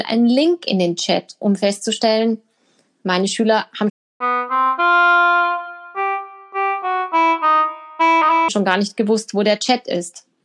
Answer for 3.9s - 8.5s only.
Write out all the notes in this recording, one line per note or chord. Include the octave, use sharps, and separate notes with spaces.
B3
C4
F4
G4
G4
F#4
E4
D#4
E4
D#4
E4